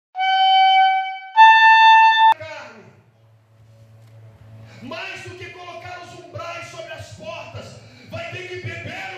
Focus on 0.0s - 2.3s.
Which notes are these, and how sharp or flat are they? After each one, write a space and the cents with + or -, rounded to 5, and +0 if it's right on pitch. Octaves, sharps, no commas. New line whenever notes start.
G5 -45
A5 +20